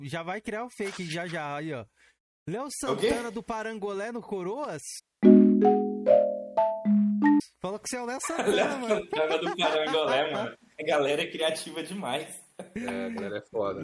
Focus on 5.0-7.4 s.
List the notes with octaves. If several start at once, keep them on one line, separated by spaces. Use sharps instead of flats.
G#3 B3 D4 F#4 D#5
G#4 F#5
C5 D5 D#5 F5
E5 A5
G#3
D4 A5 A#6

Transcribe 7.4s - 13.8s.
falou que você é o Léo Santana, Léo mano. Santana do Carangolé, mano. A galera é criativa demais. É, galera, é foda.